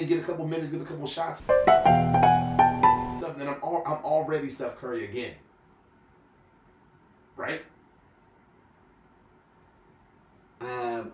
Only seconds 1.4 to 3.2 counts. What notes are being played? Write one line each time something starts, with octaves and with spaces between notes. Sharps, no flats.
C5 D5
E5 F#5
E2 B2 F5 G5
G5
F#5 G#5
G5 A5
A5 B5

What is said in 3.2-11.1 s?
up, and then I'm all, I'm already Steph Curry again. Right? Um,